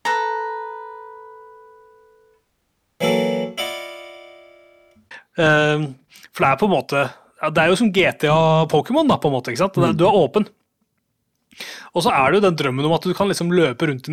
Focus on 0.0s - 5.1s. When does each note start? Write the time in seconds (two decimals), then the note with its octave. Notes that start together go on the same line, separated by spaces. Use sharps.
0.05 A4 B4 A#5
3.01 E3 F#3 A#3 F#4 A4
3.58 E4 F4 D5 D#5 F#5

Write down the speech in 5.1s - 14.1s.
Uh, for det er på en måte Det er jo som GTA Pokémon, da, på en måte. ikke sant? Du er åpen. Og så er det jo den drømmen om at du kan liksom løpe rundt i